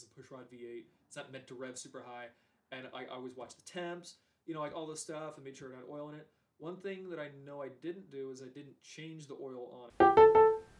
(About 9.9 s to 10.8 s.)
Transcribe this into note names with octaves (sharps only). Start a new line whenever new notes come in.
G4
A4
A4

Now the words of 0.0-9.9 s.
is a pushrod V8. It's not meant to rev super high. And I, I always watched the temps, you know, like all this stuff, and made sure it had oil in it. One thing that I know I didn't do is I didn't change the oil on